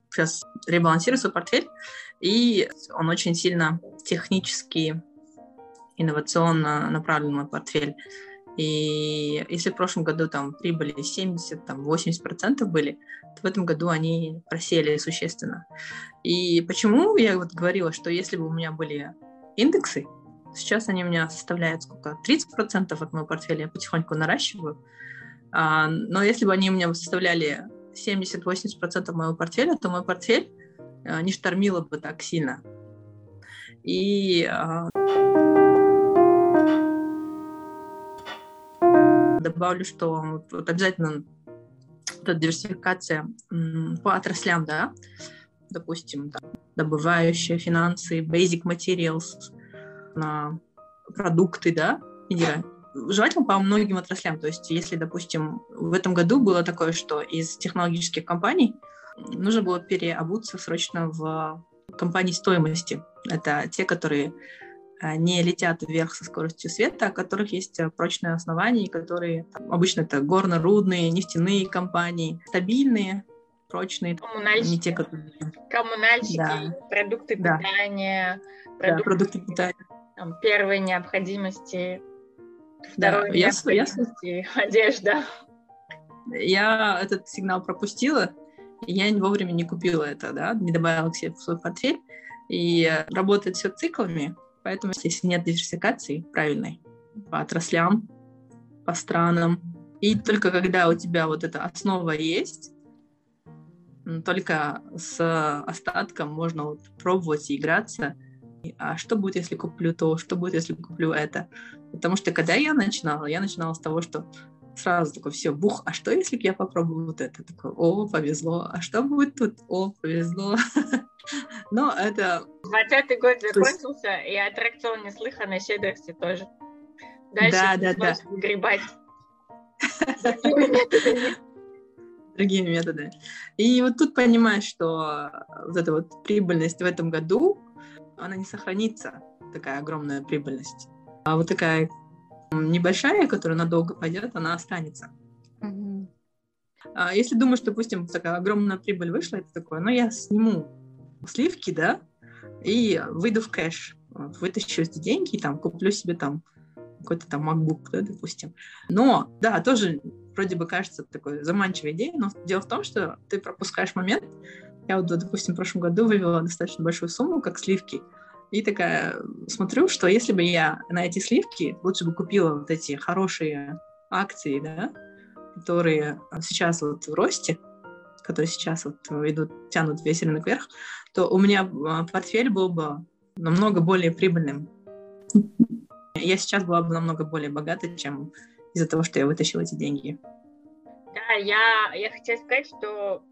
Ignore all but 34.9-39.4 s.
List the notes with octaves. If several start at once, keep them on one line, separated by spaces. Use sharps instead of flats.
G4
G4
D#4
G4
G4
F4
D#4
F4
D#4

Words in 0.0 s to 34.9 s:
сейчас ребалансирую свой портфель, и он очень сильно технически, инновационно направлен мой портфель. И если в прошлом году там прибыли 70, там 80 процентов были, то в этом году они просели существенно. И почему я вот говорила, что если бы у меня были индексы, сейчас они у меня составляют сколько? 30 процентов от моего портфеля, я потихоньку наращиваю. А, но если бы они у меня составляли 70-80 процентов моего портфеля, то мой портфель а, не штормило бы так сильно. И а,